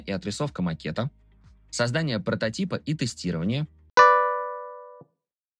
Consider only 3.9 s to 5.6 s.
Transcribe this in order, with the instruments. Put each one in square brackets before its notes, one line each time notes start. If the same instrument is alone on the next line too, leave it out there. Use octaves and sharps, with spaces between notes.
[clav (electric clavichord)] B4 D5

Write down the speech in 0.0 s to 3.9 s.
и отрисовка макета, создание прототипа и тестирование,